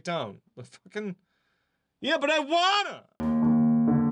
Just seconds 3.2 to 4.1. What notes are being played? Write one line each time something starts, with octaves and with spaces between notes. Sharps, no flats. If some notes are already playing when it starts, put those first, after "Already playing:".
Already playing: D#2
D#2
D3